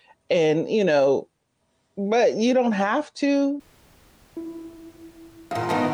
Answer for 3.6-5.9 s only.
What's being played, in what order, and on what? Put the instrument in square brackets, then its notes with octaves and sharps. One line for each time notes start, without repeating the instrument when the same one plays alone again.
[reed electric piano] E4
[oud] E2 A#2 [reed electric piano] F5
[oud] E2 D#3 B3 [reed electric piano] A5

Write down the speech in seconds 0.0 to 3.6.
and you know, but you don't have to.